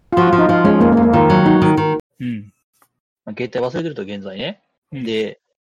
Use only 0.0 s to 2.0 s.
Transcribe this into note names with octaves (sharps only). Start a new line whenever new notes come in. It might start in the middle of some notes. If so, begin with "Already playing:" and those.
F4
F3 F#4
F4
F3
D#4
F3 F4
G#3 C#4
F2 A#3
A#3
F2
A#3
D#3 F4
F#3
D#4 F#4
D#3
D#3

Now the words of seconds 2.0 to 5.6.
うん。まあ携帯忘れてると現在ね。うんで、